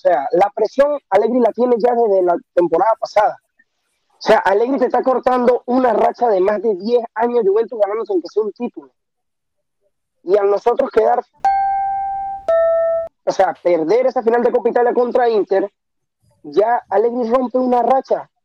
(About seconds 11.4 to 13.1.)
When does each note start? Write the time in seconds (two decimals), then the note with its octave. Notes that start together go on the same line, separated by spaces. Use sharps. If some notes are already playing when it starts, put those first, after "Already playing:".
11.45 G5
12.48 E5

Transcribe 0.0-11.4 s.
sea, la presión Alegri la tiene ya desde la temporada pasada. O sea, Alegri te está cortando una racha de más de 10 años Juventus ganando sin que sea un título. Y a nosotros quedar,